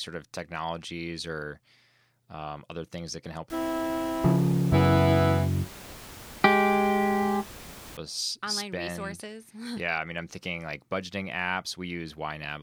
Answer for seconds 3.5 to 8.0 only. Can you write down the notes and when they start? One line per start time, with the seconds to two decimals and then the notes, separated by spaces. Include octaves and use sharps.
3.52 C4 E4
4.24 C#3 F3
4.72 F#2 C#3 E3 B3 E4
6.44 G#3 G4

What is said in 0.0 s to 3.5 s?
sort of technologies or um, other things that can help